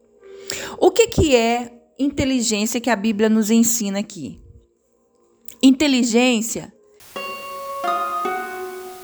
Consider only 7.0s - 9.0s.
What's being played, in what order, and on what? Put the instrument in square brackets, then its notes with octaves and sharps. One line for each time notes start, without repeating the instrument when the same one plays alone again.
[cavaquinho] C#5
F4 D#6
[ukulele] F#4